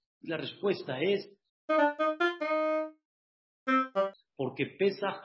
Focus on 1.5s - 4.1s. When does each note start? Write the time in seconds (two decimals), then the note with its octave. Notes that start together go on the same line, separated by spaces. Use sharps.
1.69 D#4
1.78 D4
1.99 D#4
2.20 F4
2.41 D#4
3.68 C4
3.96 G3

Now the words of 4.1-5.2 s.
porque Pesach